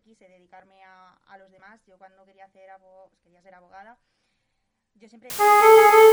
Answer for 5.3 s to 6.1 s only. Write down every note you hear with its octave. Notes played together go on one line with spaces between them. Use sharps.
G#4
A4
G#4
A4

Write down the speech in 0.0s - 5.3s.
quise dedicarme a, a los demás. Yo cuando quería, hacer quería ser abogada, yo siempre